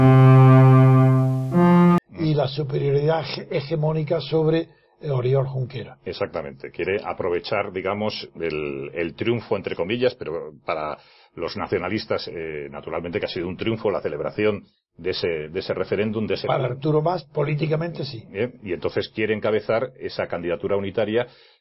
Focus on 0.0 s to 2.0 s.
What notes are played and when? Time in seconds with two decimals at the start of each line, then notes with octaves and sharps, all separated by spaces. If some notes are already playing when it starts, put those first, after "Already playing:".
Already playing: C3
1.53 F3